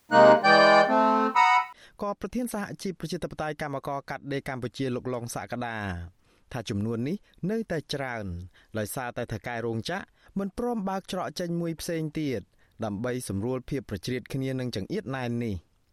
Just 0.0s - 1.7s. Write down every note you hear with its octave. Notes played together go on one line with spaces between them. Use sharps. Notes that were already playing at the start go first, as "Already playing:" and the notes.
C3 G#3 A#3 D#4 F#6
E3 G#3 D5 G5 G6
A3 C4
F#5 A#5 B5 D#6 E6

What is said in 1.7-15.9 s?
ក៏ប្រធានសហជីពប្រជាធិបតេយ្យកម្មករកាត់ដេរកម្ពុជាលោកឡុងសក្តាថាចំនួននេះនៅតែច្រើនដោយសារតែថកែរោងចក្រមិនព្រមបើកច្រកចេញមួយផ្សេងទៀតដើម្បីសម្រួលភាពប្រជ្រៀតគ្នានឹងចង្អៀតណែននេះ